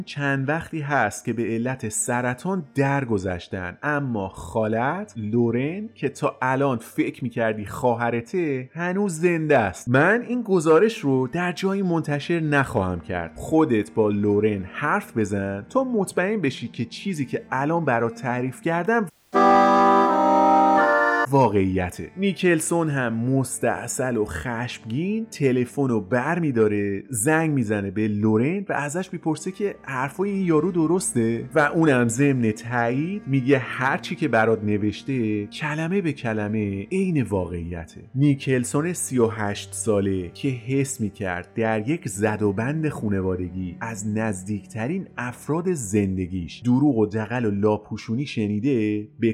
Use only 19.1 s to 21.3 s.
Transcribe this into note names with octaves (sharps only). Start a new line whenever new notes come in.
G3 B3 E4 G4
G3 C4 D#4
D4 F4 A#4 D5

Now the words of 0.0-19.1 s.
چند وقتی هست که به علت سرطان درگذشتن. اما خالت لورن که تا الان فکر می‌کردی خواهرته هنوز زنده است. من این گزارش در جایی منتشر نخواهم کرد. خودت با لورن حرف بزن تا مطمئن بشی که چیزی که الان برات تعریف کردم